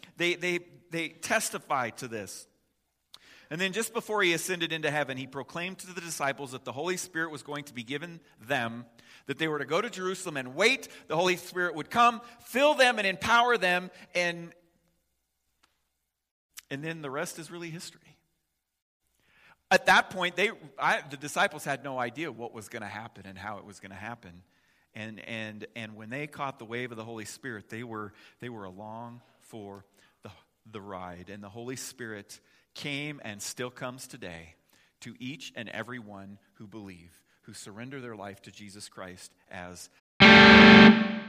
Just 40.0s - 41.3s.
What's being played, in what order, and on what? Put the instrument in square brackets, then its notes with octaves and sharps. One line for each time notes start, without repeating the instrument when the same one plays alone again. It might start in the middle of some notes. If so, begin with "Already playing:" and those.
[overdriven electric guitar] G3 A3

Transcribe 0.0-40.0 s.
They, they, they testify to this. And then just before he ascended into heaven, he proclaimed to the disciples that the Holy Spirit was going to be given them, that they were to go to Jerusalem and wait. The Holy Spirit would come, fill them, and empower them, and, and then the rest is really history. At that point, they, I, the disciples had no idea what was going to happen and how it was going to happen. And, and, and when they caught the wave of the Holy Spirit, they were, they were along for the, the ride. And the Holy Spirit came and still comes today to each and every one who believe, who surrender their life to Jesus Christ as